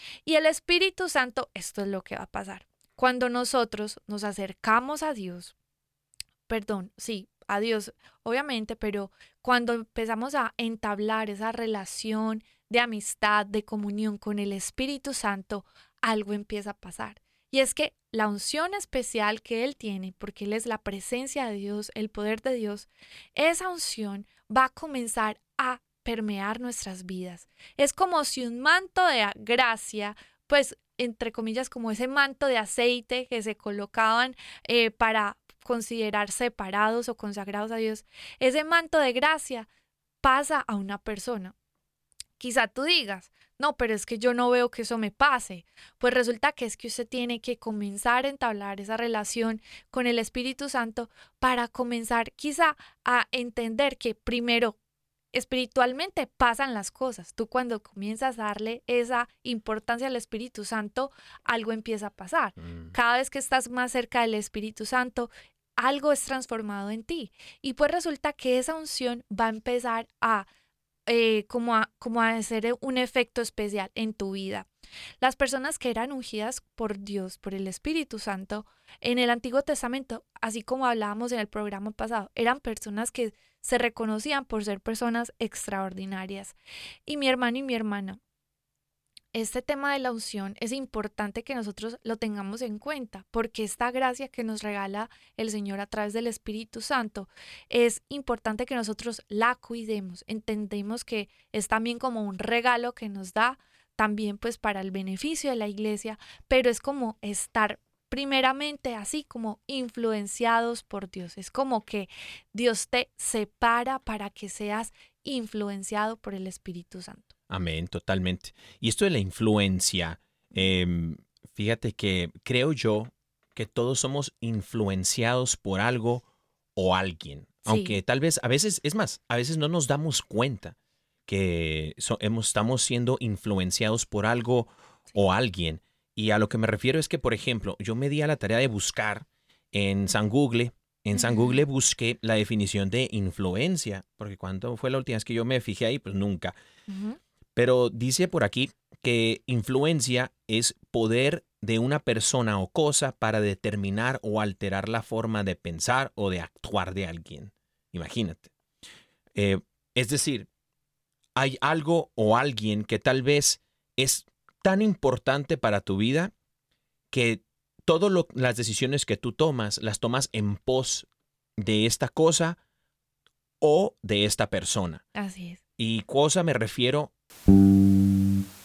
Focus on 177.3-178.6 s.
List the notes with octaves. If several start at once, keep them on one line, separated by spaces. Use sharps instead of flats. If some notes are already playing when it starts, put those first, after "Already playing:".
G2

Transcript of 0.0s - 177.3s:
Y el Espíritu Santo, esto es lo que va a pasar. Cuando nosotros nos acercamos a Dios, perdón, sí, a Dios, obviamente, pero cuando empezamos a entablar esa relación de amistad, de comunión con el Espíritu Santo, algo empieza a pasar. Y es que la unción especial que Él tiene, porque Él es la presencia de Dios, el poder de Dios, esa unción va a comenzar a permear nuestras vidas. Es como si un manto de gracia, pues entre comillas, como ese manto de aceite que se colocaban eh, para considerar separados o consagrados a Dios, ese manto de gracia pasa a una persona. Quizá tú digas, no, pero es que yo no veo que eso me pase. Pues resulta que es que usted tiene que comenzar a entablar esa relación con el Espíritu Santo para comenzar quizá a entender que primero espiritualmente pasan las cosas. Tú cuando comienzas a darle esa importancia al Espíritu Santo, algo empieza a pasar. Mm. Cada vez que estás más cerca del Espíritu Santo, algo es transformado en ti. Y pues resulta que esa unción va a empezar a, eh, como a, como a hacer un efecto especial en tu vida. Las personas que eran ungidas por Dios, por el Espíritu Santo, en el Antiguo Testamento, así como hablábamos en el programa pasado, eran personas que se reconocían por ser personas extraordinarias. Y mi hermano y mi hermana, este tema de la unción es importante que nosotros lo tengamos en cuenta, porque esta gracia que nos regala el Señor a través del Espíritu Santo es importante que nosotros la cuidemos. Entendemos que es también como un regalo que nos da también pues para el beneficio de la iglesia, pero es como estar primeramente así como influenciados por Dios. Es como que Dios te separa para que seas influenciado por el Espíritu Santo. Amén, totalmente. Y esto de la influencia, em, fíjate que creo yo que todos somos influenciados por algo o alguien. Aunque tal vez, a veces, es más, a veces no nos damos cuenta que hemos, estamos siendo influenciados por algo o alguien. Y a lo que me refiero es que, por ejemplo, yo me di a la tarea de buscar en San Google, en San Google busqué la definición de influencia, porque cuando fue la última vez que yo me fijé ahí, pues nunca. Pero dice por aquí que influencia es poder de una persona o cosa para determinar o alterar la forma de pensar o de actuar de alguien. Imagínate. Eh, es decir, hay algo o alguien que tal vez es tan importante para tu vida que todas las decisiones que tú tomas las tomas en pos de esta cosa o de esta persona. Así es. Y cosa me refiero,